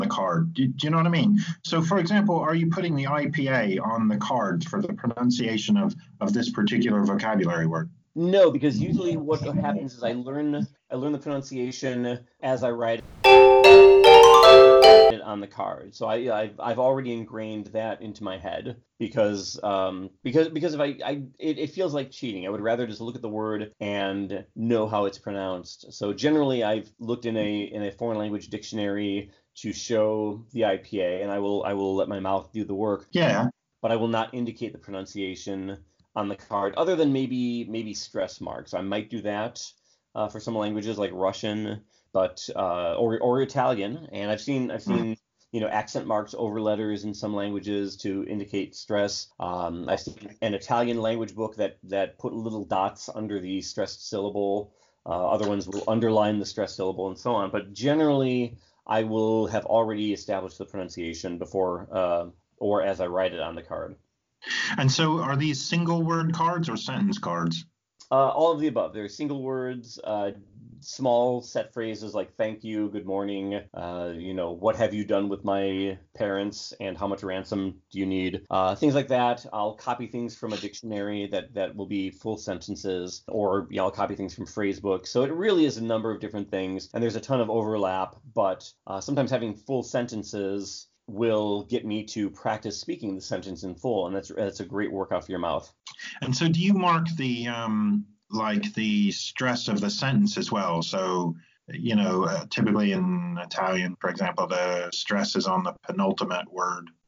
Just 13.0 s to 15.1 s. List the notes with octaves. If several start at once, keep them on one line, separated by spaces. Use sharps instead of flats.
G4 C5 G5 A5
G4 D5 F5 A#5
A#4 D5 G5 A5
A#5
C6
D6
G4 C5 E5 E6
A4 E5 G5